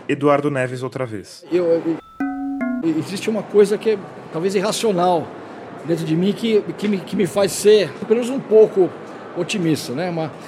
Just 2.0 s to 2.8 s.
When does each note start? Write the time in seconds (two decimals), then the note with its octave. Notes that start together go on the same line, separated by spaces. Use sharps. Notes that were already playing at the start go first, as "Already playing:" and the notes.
Already playing: E6
2.20 C#4
2.61 B3